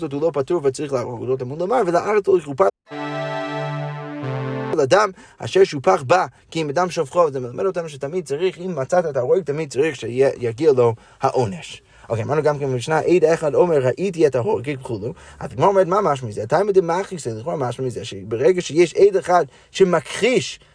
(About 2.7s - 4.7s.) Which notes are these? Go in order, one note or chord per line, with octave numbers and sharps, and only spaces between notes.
D3 G4 E5 A5
C3 A3 D4 C5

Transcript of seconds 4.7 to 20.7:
לדם אשר שופח בה, כי אם אדם שופכו, זה מלמד אותנו שתמיד צריך, אם מצאת את ההורג, תמיד צריך שיגיע לו העונש. אוקיי, אמרנו גם כן במשנה, עד אחד אומר, ראיתי את ההורגים וכולו, אז הגמרא אומרת, מה משמע מזה? הכי זה, לכאורה משמע מזה, שברגע שיש עד אחד שמכחיש